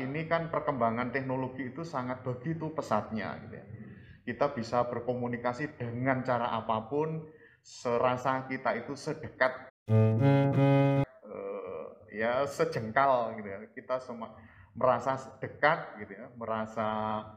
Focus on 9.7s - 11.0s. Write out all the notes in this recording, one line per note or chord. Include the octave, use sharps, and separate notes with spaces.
A2
C#3
C#3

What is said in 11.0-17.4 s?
uh, ya sejengkal gitu ya. Kita semua merasa dekat gitu ya, merasa